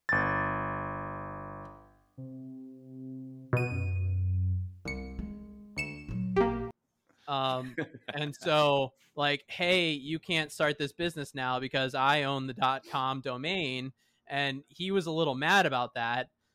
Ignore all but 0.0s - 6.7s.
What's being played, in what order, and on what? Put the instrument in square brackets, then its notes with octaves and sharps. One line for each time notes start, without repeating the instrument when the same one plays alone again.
[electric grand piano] G1 A6
[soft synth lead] C3
[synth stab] B2 D#7 [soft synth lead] F#4
[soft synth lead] F#2
[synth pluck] C2 C#7 [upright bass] G3
[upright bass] G#3
[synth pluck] D2 C#7 E7
[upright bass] A#2 F#3
[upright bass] A1 [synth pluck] A#3 G4